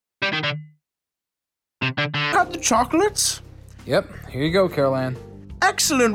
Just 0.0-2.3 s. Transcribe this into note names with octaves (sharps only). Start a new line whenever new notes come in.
G3
D#3
D3
C3
D3
D3